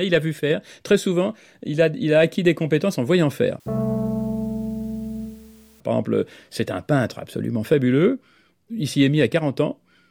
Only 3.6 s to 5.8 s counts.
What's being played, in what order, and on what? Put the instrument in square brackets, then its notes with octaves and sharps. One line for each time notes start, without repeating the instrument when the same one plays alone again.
[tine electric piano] C2 A3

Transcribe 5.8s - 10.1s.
Par exemple, c'est un peintre absolument fabuleux. Il s'y est mis à 40 ans